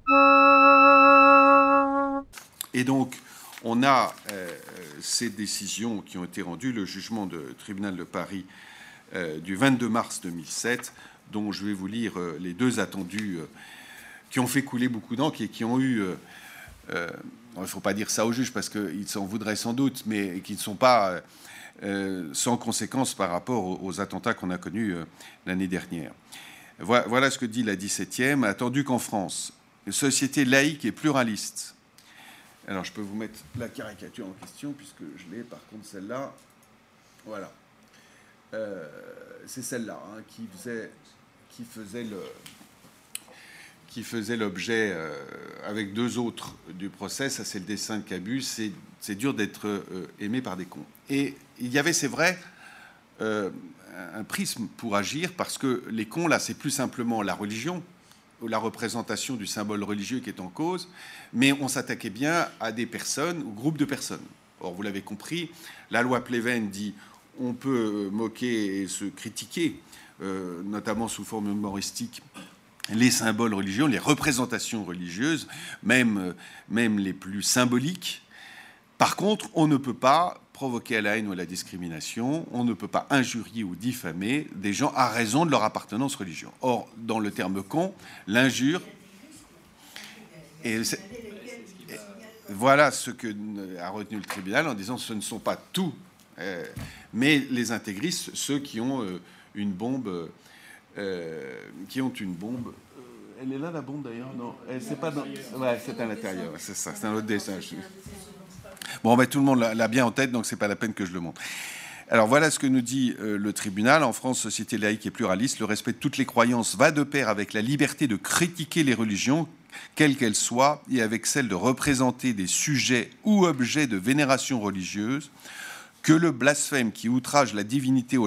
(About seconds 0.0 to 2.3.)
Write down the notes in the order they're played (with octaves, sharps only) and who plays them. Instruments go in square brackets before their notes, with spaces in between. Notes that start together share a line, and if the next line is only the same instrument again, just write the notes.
[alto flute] C#4 [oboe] E6